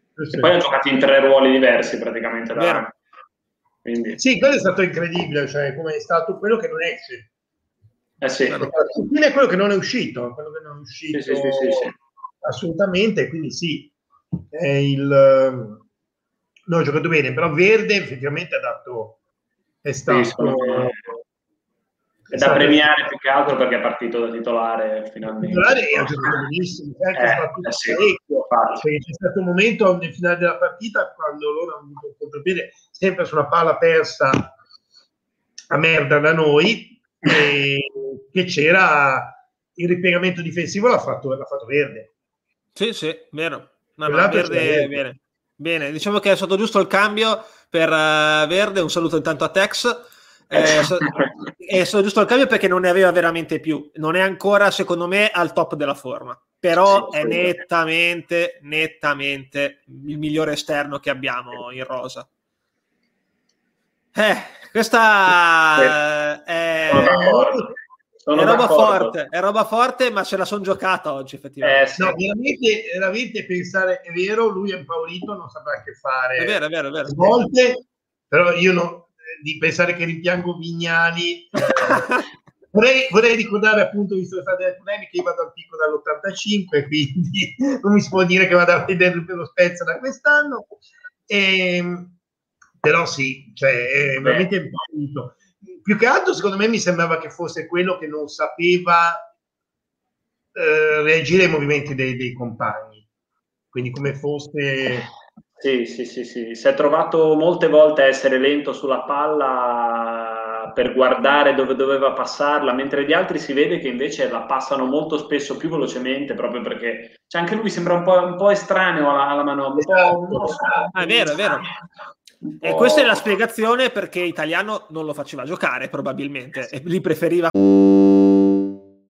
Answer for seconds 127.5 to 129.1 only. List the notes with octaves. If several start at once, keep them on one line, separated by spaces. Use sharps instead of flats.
G2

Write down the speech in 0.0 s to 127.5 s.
E poi ha giocato in tre ruoli diversi praticamente. Da... Quindi... Sì, quello è stato incredibile, cioè come è stato quello che non esce. Eh sì. È quello che non è uscito, quello che non è uscito sì, sì, sì, assolutamente, quindi sì, è il no, ha giocato bene, però Verde effettivamente ha dato è stato sì, è, è da premiare più che altro perché è partito da titolare finalmente. Titolare ha giocato benissimo, certo, eh, eh sì, perché c'è stato un momento nel finale della partita quando loro hanno avuto un contropiede sempre su una palla persa a merda da noi e che c'era il ripiegamento difensivo l'ha fatto, l'ha fatto Verde. Sì, sì, vero. No, no, Verde, bene. bene. Diciamo che è stato giusto il cambio per uh, Verde. Un saluto intanto a Tex. Eh, è stato giusto il cambio perché non ne aveva veramente più. Non è ancora, secondo me, al top della forma. Però sì, è nettamente, nettamente il migliore esterno che abbiamo in rosa. Eh, questa è, sono è roba forte, è roba forte, ma ce la sono giocata oggi, effettivamente. Eh, sì. No, veramente, veramente pensare, è vero, lui è impaurito, non saprà che fare. È vero, è vero, è vero. Volte, però io no, di pensare che rimpiango Vignali. vorrei, vorrei, ricordare appunto, visto che state delle polemiche, io vado al picco dall'85, quindi non mi si può dire che vado a vedere lo Spezia da quest'anno. E, ehm, però sì, cioè, è veramente impaurito più che altro secondo me mi sembrava che fosse quello che non sapeva eh, reagire ai movimenti dei, dei, compagni quindi come fosse sì, sì, sì, sì, si è trovato molte volte a essere lento sulla palla per guardare dove doveva passarla, mentre gli altri si vede che invece la passano molto spesso più velocemente, proprio perché cioè anche lui sembra un po', un po estraneo alla, alla manovra. Esatto. Ah, è vero, è vero. E questa è la spiegazione perché Italiano non lo faceva giocare probabilmente e li preferiva